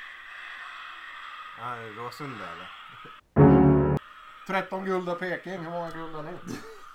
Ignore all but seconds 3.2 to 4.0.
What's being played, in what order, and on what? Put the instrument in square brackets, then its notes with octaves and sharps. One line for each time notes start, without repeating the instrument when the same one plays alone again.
[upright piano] D2 C#3 F#3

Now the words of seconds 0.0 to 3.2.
Ja, Råsunda eller?